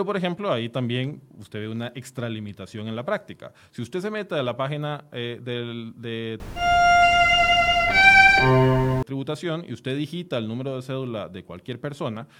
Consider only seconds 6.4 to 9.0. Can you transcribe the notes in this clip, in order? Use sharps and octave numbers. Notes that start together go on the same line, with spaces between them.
F5
G5
C3